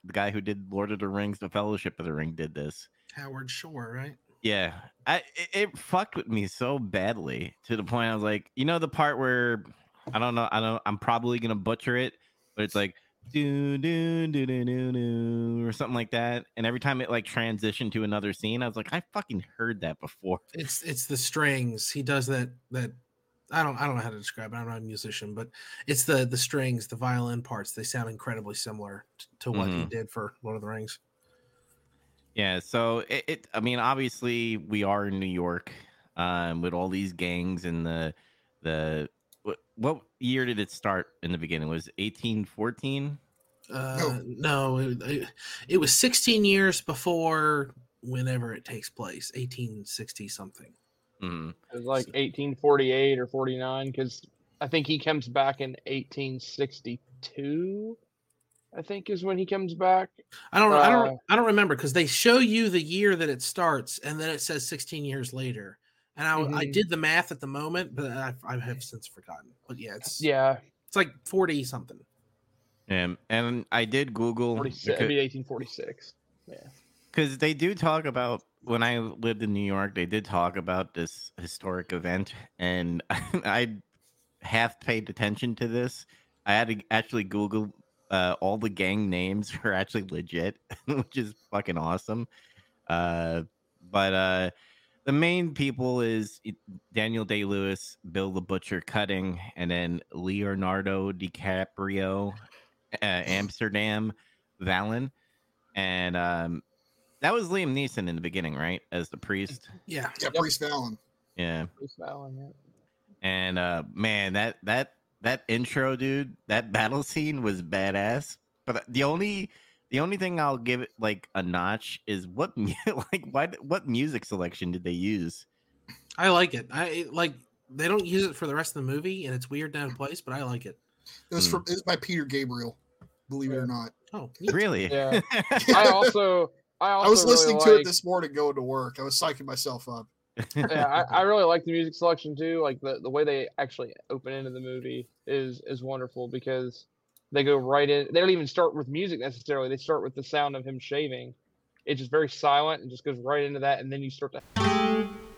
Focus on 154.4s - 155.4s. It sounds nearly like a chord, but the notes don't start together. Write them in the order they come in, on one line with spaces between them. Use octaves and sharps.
A3 G4 G#3